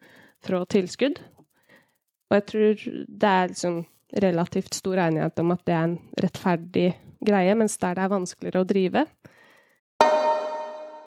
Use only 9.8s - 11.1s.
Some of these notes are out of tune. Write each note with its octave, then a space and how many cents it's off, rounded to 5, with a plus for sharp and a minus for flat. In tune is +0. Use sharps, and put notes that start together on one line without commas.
D#4 -20